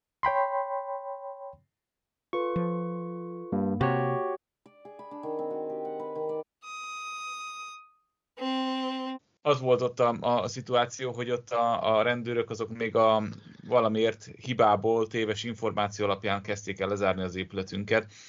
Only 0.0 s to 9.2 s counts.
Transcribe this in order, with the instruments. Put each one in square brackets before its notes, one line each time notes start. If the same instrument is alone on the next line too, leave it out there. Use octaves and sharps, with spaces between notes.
[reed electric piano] C#5 G5 B5 C6
[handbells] F4 A4 B4 [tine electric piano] C#6
[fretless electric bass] F3
[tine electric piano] G2 [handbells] A#3
[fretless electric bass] C3 [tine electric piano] F#4 G4 C#5
[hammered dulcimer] D5
G#4
B5
D4
D#3
C4
F#4
G4
F#5
B4
D#3
D5
[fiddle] D#6
C4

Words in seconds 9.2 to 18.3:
az volt ott a, a szituáció, hogy ott a, a rendőrök azok még a valamiért hibából, téves információ alapján kezdték el lezárni az épületünket,